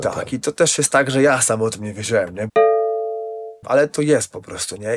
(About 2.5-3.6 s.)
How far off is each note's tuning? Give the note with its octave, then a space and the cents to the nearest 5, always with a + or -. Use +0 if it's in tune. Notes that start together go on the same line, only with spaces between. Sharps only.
A4 +0 D5 +0 F5 -35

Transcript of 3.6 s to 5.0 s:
ale to jest po prostu, nie?